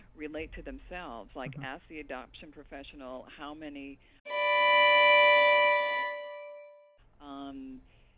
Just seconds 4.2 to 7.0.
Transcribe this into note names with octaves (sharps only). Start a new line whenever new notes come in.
D5 B5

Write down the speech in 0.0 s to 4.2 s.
relate to themselves. Like Mhm. ask the adoption professional how many